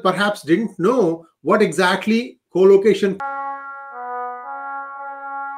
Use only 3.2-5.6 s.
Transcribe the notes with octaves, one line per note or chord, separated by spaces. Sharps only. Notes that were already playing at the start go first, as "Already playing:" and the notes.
Already playing: C#4
B3
C#4
C#4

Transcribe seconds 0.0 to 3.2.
perhaps didn't know what exactly co-location